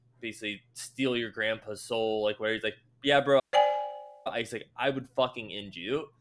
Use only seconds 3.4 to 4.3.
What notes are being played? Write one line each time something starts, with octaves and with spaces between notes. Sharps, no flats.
C5 D5 G5 G#5